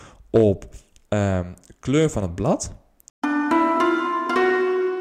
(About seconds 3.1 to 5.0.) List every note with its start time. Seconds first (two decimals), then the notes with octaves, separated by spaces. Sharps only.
3.23 D4
3.51 E4
3.80 F4
4.29 F4
4.36 F#4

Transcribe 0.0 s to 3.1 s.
op kleur van het blad,